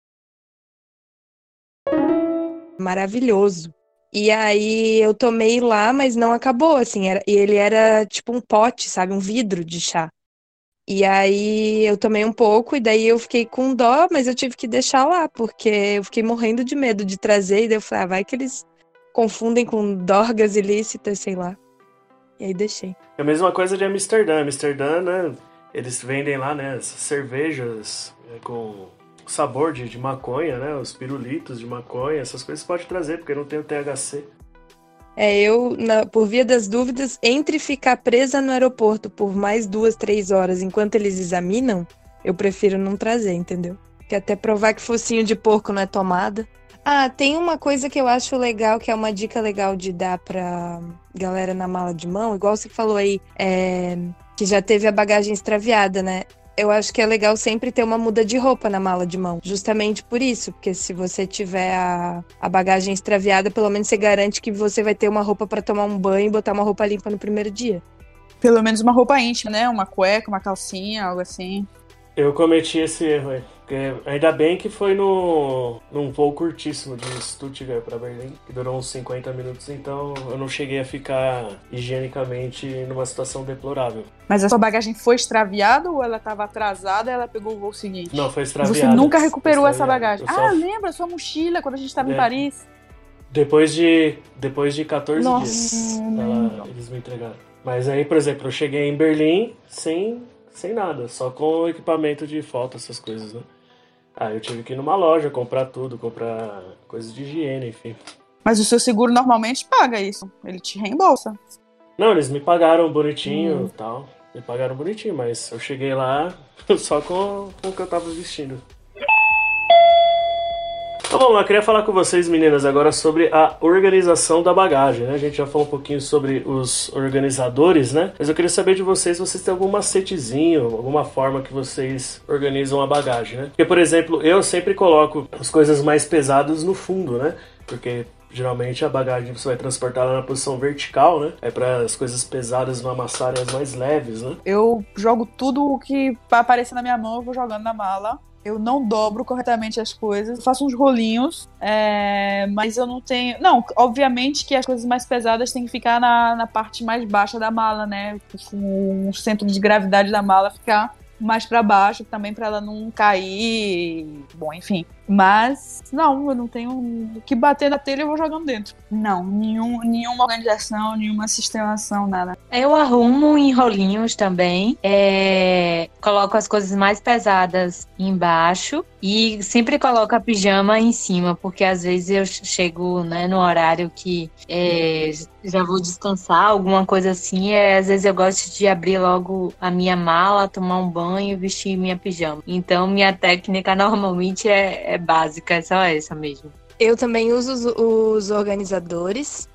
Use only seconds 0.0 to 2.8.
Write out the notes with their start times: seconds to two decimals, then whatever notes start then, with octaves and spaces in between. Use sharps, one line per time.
1.87 C#5
1.92 D#4
1.97 C#4
2.03 D#4
2.08 E4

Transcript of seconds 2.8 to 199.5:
maravilhoso. E aí eu tomei lá, mas não acabou, assim, era, e ele era tipo um pote, sabe, um vidro de chá. E aí eu tomei um pouco e daí eu fiquei com dó, mas eu tive que deixar lá, porque eu fiquei morrendo de medo de trazer, e daí eu falei, ah, vai que eles confundem com drogas ilícitas, sei lá. E aí deixei. É a mesma coisa de Amsterdã. Amsterdã, né? Eles vendem lá, né? Cervejas com sabor de, de maconha, né? Os pirulitos de maconha, essas coisas pode trazer, porque não tem o THC. É, eu, na- por via das dúvidas, entre ficar presa no aeroporto por mais duas, três horas enquanto eles examinam, eu prefiro não trazer, entendeu? Que até provar que focinho de porco não é tomada. Ah, tem uma coisa que eu acho legal, que é uma dica legal de dar pra galera na mala de mão, igual você falou aí, é, que já teve a bagagem extraviada, né? Eu acho que é legal sempre ter uma muda de roupa na mala de mão. Justamente por isso, porque se você tiver a, a bagagem extraviada, pelo menos você garante que você vai ter uma roupa pra tomar um banho e botar uma roupa limpa no primeiro dia. Pelo menos uma roupa íntima, né? Uma cueca, uma calcinha, algo assim. Eu cometi esse erro aí. Porque ainda bem que foi no, num voo curtíssimo de Stuttgart para Berlim, que durou uns 50 minutos, então eu não cheguei a ficar higienicamente numa situação deplorável. Mas a sua bagagem foi extraviada ou ela estava atrasada e ela pegou o voo seguinte? Não, foi extraviado. Você nunca recuperou essa bagagem. Só- Ah, lembra sua mochila quando a gente estava É. em Paris? Depois de, depois de 14 Nossa, dias, ela- eles me entregaram. Mas aí, por exemplo, eu cheguei em Berlim sem, sem nada, só com equipamento de foto, essas coisas, né? Aí eu tive que ir numa loja comprar tudo, comprar coisas de higiene, enfim. Mas o seu seguro normalmente paga isso. Ele te reembolsa. Não, eles me pagaram bonitinho Hum. e tal. Me pagaram bonitinho, mas eu cheguei lá só com, com o que eu tava vestindo. Então vamos lá, queria falar com vocês, meninas, agora sobre a organização da bagagem, né? A gente já falou um pouquinho sobre os organizadores, né? Mas eu queria saber de vocês se vocês têm algum macetezinho, alguma forma que vocês organizam a bagagem, né? Porque, por exemplo, eu sempre coloco as coisas mais pesadas no fundo, né? Porque geralmente a bagagem você vai transportar ela na posição vertical, né? É para as coisas pesadas não amassarem as mais leves, né? Eu jogo tudo o que aparecer na minha mão, eu vou jogando na mala. Eu não dobro corretamente as coisas, faço uns rolinhos, é, mas eu não tenho. Não, obviamente que as coisas mais pesadas têm que ficar na, na parte mais baixa da mala, né? O centro de gravidade da mala ficar mais pra baixo, também pra ela não cair. Bom, enfim. Mas, não, eu não tenho o que bater na telha, eu vou jogando dentro. Não, nenhum, nenhuma organização, nenhuma sistemação, nada. Eu arrumo em rolinhos também. é, coloco as coisas mais pesadas embaixo e sempre coloco a pijama em cima, porque às vezes eu chego né, no horário que é, já vou descansar, alguma coisa assim. é, às vezes eu gosto de abrir logo a minha mala, tomar um banho e vestir minha pijama. Então minha técnica normalmente é, é básica, é só essa mesmo. Eu também uso os, os organizadores.